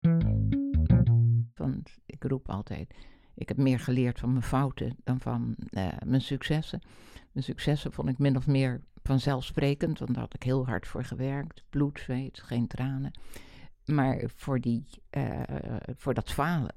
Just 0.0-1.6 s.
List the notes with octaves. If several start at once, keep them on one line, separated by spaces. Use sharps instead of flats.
E3
G#1
C#4
D#2
C2 A#2 F3 F#3
A#2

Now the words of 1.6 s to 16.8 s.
Want ik roep altijd ik heb meer geleerd van mijn fouten dan van uh, mijn successen. Mijn successen vond ik min of meer vanzelfsprekend, want daar had ik heel hard voor gewerkt. Bloed, zweet, geen tranen. Maar voor, die, uh, voor dat falen,